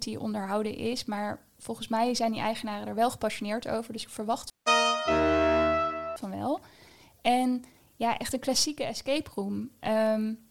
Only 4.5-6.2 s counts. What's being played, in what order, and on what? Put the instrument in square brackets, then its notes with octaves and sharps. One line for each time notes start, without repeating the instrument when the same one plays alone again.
[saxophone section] A#3 A#4 D#5
[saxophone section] D#2 [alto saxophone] E5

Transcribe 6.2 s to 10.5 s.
van wel. En ja, echt een klassieke escape room. Ehm,